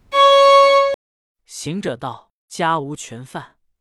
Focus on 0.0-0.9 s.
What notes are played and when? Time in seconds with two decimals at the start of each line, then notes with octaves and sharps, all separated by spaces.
0.13 C#5 C#6